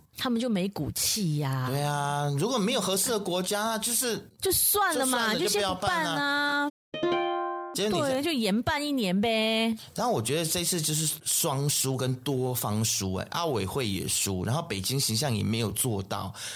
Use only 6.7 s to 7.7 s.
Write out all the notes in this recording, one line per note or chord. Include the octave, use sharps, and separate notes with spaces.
D#5
F4
G5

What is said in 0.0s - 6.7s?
他们就没骨气呀。对啊，如果没有合适的国家，就是就算了嘛，就先不办啊。